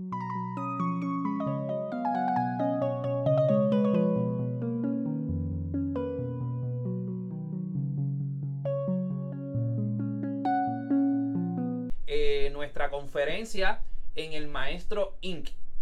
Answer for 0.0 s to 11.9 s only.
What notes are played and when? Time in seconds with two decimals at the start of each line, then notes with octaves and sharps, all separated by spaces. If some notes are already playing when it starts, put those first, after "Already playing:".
Already playing: F#3
0.12 B2 B5
0.21 A#5
0.30 B5
0.35 F#3
0.57 C#4 D#6
0.80 F3 C#6
1.02 C#4 C#6
1.25 G#3 B5
1.40 D#5
1.46 C#3 C#5
1.69 F#3 D#5
1.92 B3 F5
2.05 G#5
2.14 F#3 F#5
2.28 F#5
2.36 B2 G#5
2.59 C#4 D#5
2.81 B2 C#5
3.04 B2 C#5
3.26 C#3 D#5
3.38 D#5
3.49 G#3 C#5
3.72 G#3 B4
3.85 C#5
3.93 F3 B4
4.16 B2
4.39 B2
4.62 A#3
4.84 C#4
5.06 D#3
5.29 F2
5.51 F2
5.74 C#4
5.96 A#3 B4
6.19 B2
6.41 B2
6.63 B2
6.85 F#3
7.08 F#3
7.31 D#3
7.53 F#3
7.75 C#3
7.98 C#3
8.20 C#3
8.43 C#3
8.65 C#3 C#5
8.88 F#3
9.10 C#3
9.32 C#4
9.55 A#2
9.78 G#3
9.99 C#4
10.23 C#4
10.45 C#4 F#5
10.67 A#2
10.90 C#4
11.13 A#2
11.35 F3
11.58 B3